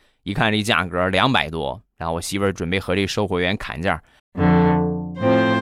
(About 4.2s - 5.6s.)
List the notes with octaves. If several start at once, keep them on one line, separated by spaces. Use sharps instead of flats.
F2 D3 A3
A2 F3 C4 C5